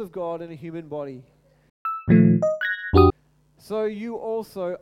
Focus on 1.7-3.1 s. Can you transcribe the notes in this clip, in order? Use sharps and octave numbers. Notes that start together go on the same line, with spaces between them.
E6
A#2 D#3 F3 A3
D#5
F#6 G#6 A#6
F2 D4 F#4 G4 D#6